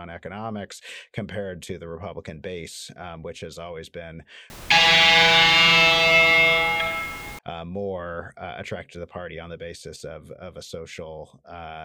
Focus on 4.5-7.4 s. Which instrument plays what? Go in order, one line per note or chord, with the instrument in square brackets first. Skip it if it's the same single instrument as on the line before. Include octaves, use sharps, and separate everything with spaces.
[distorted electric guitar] E5 G#5